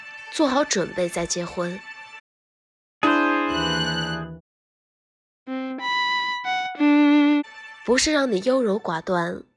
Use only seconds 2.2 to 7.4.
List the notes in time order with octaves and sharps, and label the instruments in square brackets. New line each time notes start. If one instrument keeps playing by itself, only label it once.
[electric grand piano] D4 E4 [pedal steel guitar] G#4 C5
[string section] D#2 E3 F#6
[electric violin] C4
B5
F#5
D4